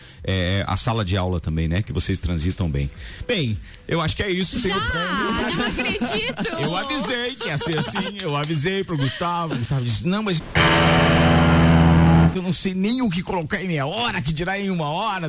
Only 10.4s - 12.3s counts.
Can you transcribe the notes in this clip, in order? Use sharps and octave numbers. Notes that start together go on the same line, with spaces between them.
E2 D3